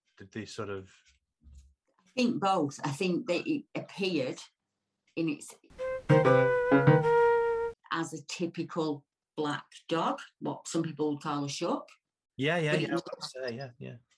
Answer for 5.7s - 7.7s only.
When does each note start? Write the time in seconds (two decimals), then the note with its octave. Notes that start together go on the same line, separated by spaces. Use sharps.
5.79 C5
6.09 D#3 C5
6.25 C3 B4
6.71 C#3
6.87 D#3
7.02 A#4